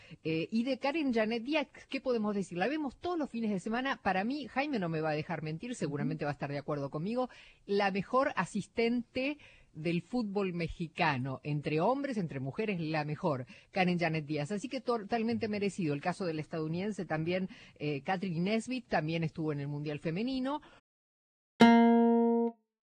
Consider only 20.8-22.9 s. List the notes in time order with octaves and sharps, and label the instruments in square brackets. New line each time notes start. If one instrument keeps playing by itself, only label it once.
[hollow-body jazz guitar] A#3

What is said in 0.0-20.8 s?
Eh, y de Karen Janet Díaz, ¿qué podemos decir? La vemos todos los fines de semana. Para mí, Jaime no me va a dejar mentir, seguramente va a estar de acuerdo conmigo, la mejor asistente del fútbol mexicano, entre hombres, entre mujeres, la mejor, Karen Janet Díaz. Así que totalmente merecido. El caso del estadounidense también, eh, Catherine Nesbitt, también estuvo en el Mundial Femenino